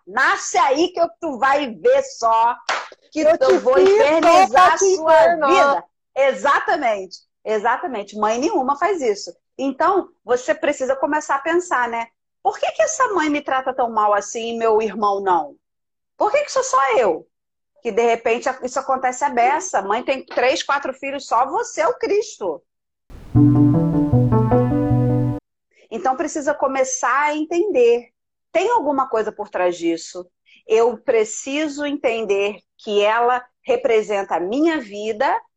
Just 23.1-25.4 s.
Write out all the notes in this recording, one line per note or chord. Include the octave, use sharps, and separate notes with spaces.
B2 D3
D3 D4
E3 D4
D3 D4
B2 B3
B2 A3
B2 B3
D4
B2
D4